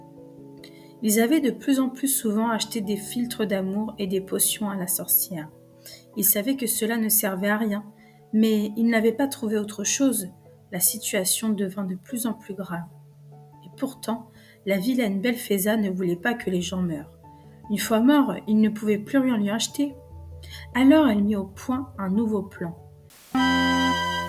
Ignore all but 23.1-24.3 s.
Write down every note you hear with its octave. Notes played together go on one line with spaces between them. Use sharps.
F2 C4 B5 G6